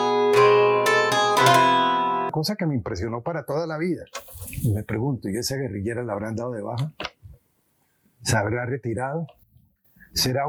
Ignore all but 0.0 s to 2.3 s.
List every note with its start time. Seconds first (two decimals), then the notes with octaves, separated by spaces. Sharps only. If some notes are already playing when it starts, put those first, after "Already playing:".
Already playing: B2 B3 G#4
0.33 B2 G#3 C4
0.86 A4
1.12 G#4
1.37 C3 F3 B3 E4
1.46 F4
1.54 E4